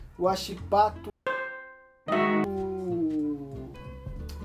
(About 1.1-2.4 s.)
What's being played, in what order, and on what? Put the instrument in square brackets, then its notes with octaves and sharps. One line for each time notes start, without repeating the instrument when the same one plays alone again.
[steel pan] C5
[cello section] D#3 G#3 F#4 [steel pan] D#5 E5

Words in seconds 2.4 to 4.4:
Uh,